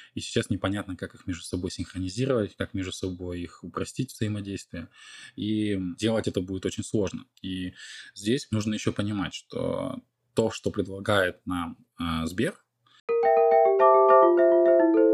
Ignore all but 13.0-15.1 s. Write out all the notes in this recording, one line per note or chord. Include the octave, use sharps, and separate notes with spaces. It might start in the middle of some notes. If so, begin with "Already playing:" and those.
A#4
E5 G5
A#4
E5 G5
G4
C5 E5 A5 D6
G4
C5 E5 A5 D6
F4
C5 E5
F4
C5 E5
E4
A4 C5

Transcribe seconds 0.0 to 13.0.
и сейчас непонятно, как их между собой синхронизировать, как между собой их упростить взаимодействие, и делать это будет очень сложно. И здесь нужно еще понимать, что то, что предлагает нам э, Сбер,